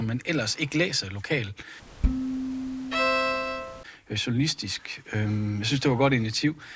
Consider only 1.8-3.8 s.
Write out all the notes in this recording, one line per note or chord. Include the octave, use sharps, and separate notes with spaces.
C4
C5 E5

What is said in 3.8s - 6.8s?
øh, journalistisk. Øhm, jeg synes, det var et godt initiativ.